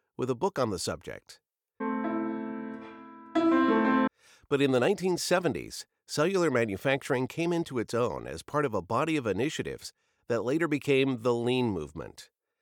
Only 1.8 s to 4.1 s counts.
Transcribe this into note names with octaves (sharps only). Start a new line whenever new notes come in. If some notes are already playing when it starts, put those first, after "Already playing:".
Already playing: A3 C4
E4
E4
C4
A3
C4